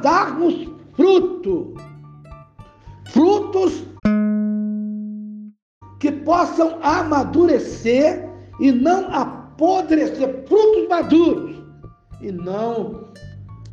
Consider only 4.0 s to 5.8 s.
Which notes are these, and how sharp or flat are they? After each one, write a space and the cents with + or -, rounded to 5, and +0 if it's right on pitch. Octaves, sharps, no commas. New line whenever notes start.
G#3 +25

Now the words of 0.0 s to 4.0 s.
darmos fruto. Frutos